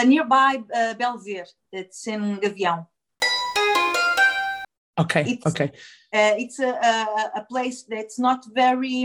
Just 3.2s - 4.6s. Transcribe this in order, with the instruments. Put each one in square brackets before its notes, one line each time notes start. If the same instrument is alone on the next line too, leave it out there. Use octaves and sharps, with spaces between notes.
[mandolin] B5
G#4
F4
F5
G5